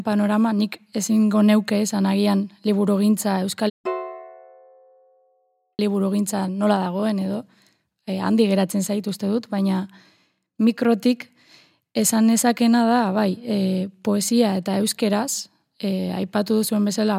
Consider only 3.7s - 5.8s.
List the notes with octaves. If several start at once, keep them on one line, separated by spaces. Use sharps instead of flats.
F#4 A4 C5 E5